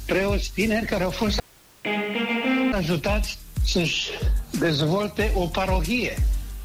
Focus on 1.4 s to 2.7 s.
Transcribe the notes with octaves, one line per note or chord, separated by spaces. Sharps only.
G#3
A#3
A#3
C4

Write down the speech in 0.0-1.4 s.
preoți tineri care au fost